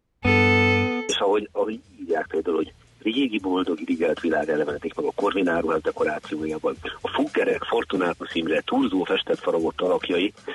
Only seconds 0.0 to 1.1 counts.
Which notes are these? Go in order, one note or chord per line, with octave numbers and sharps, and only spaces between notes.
G2 B3 A4